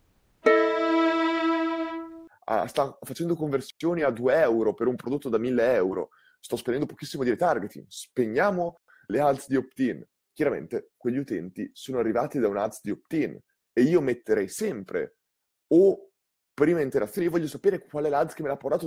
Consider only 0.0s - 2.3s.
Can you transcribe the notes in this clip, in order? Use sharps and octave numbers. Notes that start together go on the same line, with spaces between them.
E4 A4 D#5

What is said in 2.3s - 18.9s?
uh, sta facendo conversioni a 2 euro per un prodotto da 1000 euro, sto spendendo pochissimo di retargeting, spegniamo le ads di opt-in. Chiaramente quegli utenti sono arrivati da un ads di opt-in e io metterei sempre o prima interazione, io voglio sapere qual è l'ADS che me l'ha portato